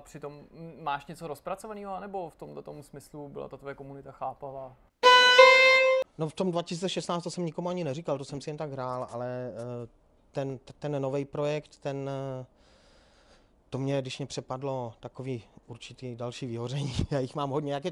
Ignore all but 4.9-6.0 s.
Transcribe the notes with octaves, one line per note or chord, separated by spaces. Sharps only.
B4
C5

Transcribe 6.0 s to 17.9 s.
No v tom 2016 to jsem nikomu ani neříkal, to jsem si jen tak hrál, ale eh, ten, ten nový projekt, ten, eh, to mě, když mě přepadlo takový určitý další vyhoření, já jich mám hodně, jak je